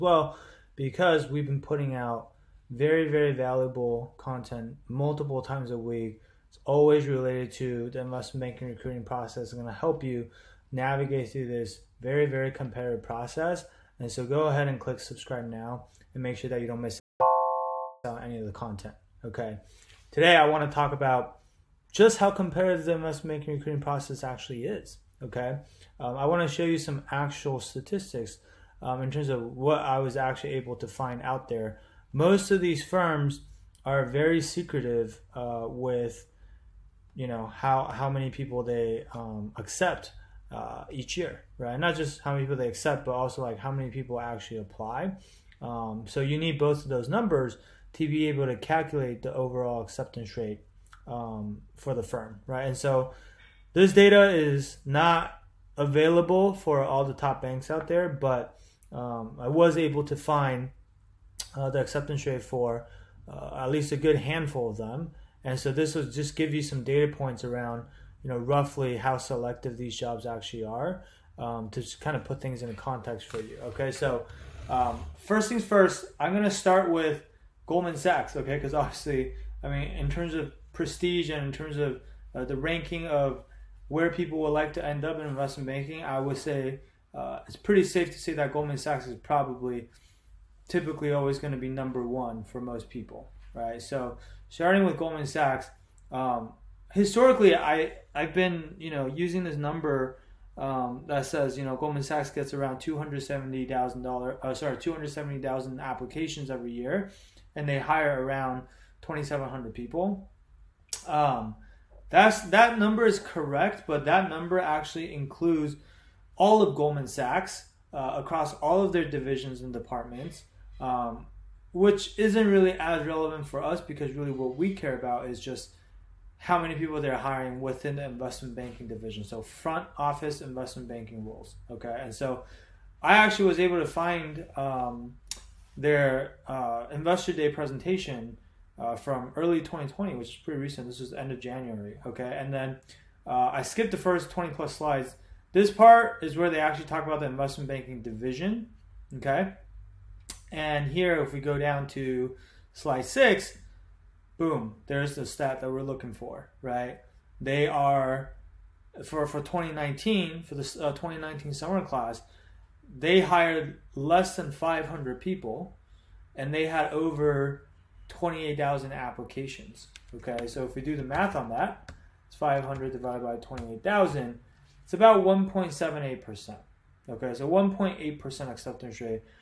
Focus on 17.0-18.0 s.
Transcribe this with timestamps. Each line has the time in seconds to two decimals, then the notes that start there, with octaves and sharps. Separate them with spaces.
17.20 C5 E5 F#5 A5 C6 C#6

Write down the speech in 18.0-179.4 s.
out any of the content. Okay. Today I want to talk about just how competitive the investment banking recruiting process actually is. Okay. Um, I want to show you some actual statistics um, in terms of what I was actually able to find out there. Most of these firms are very secretive uh, with, you know, how, how many people they um, accept uh, each year, right? Not just how many people they accept, but also like how many people actually apply. Um, so you need both of those numbers to be able to calculate the overall acceptance rate um, for the firm, right? And so this data is not available for all the top banks out there, but um, I was able to find uh, the acceptance rate for uh, at least a good handful of them. And so this will just give you some data points around you know roughly how selective these jobs actually are um, to just kind of put things into context for you. Okay, so um, first things first, I'm going to start with Goldman Sachs. Okay, because obviously, I mean, in terms of prestige and in terms of uh, the ranking of where people would like to end up in investment banking, I would say uh, it's pretty safe to say that Goldman Sachs is probably typically always going to be number one for most people, right? So starting with Goldman Sachs. Um, historically, I I've been you know using this number um, that says you know Goldman Sachs gets around two hundred seventy thousand dollar uh, sorry two hundred seventy thousand applications every year, and they hire around twenty seven hundred people. Um, that's that number is correct, but that number actually includes all of Goldman Sachs uh, across all of their divisions and departments. Um, which isn't really as relevant for us because really what we care about is just how many people they're hiring within the investment banking division. So front office investment banking roles. Okay, and so I actually was able to find um, their uh, investor day presentation uh, from early 2020, which is pretty recent. This was end of January. Okay, and then uh, I skipped the first 20 plus slides. This part is where they actually talk about the investment banking division. Okay, and here if we go down to slide six boom, there's the stat that we're looking for, right? They are for for 2019 for the uh, 2019 summer class, they hired less than 500 people, and they had over 28,000 applications. Okay, so if we do the math on that, it's 500 divided by 28,000. It's about 1.78 percent. Okay, so 1.8 percent acceptance rate